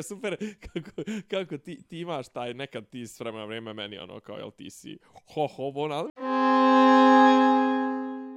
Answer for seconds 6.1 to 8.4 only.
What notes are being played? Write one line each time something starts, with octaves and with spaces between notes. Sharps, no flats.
C4 G#4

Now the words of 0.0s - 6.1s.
super kako, kako ti, ti imaš taj, nekad ti s vremena vreme meni ono kao, jel ti si ho, ho, ono, ali